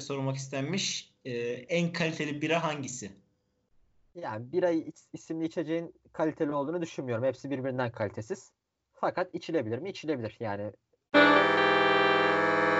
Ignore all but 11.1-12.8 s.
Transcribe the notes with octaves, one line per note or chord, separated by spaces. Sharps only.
G#2 E3 D4
G4
G4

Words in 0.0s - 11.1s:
sorulmak istenmiş. E, en kaliteli bira hangisi? Yani bira isimli içeceğin kaliteli olduğunu düşünmüyorum. Hepsi birbirinden kalitesiz. Fakat içilebilir mi? İçilebilir. Yani